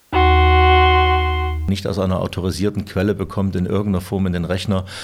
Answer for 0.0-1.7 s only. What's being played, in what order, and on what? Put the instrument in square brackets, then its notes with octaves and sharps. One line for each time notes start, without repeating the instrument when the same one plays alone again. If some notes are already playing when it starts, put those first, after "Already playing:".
[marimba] D#2 [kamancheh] F#4 C6